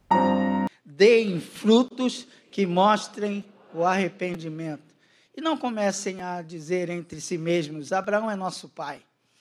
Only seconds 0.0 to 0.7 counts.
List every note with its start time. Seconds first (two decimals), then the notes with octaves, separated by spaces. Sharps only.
0.11 G2 F3 C4 A#5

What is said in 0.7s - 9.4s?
Deem frutos que mostrem o arrependimento. E não comecem a dizer entre si mesmos: Abraão é nosso pai.